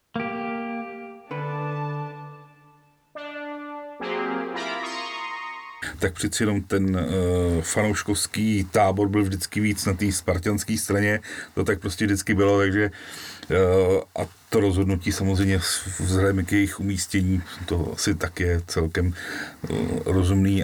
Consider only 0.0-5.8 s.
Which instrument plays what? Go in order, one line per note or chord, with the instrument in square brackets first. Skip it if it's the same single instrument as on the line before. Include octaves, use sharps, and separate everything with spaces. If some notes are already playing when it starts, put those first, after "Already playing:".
[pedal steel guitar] A#3 G4
[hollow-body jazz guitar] D3 B4 [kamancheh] D4 A5
[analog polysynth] D4
F#3 A#3 C4 G4 G#4
E4 F4 A#4 A#5 B5 D6
A#5 C6 C#6 D#6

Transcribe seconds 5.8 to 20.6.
tak přeci jenom ten uh, fanouškovský tábor byl vždycky víc na té spartianské straně, to tak prostě vždycky bylo, takže uh, a to rozhodnutí samozřejmě vzhledem k jejich umístění, to asi tak je celkem uh, rozumný.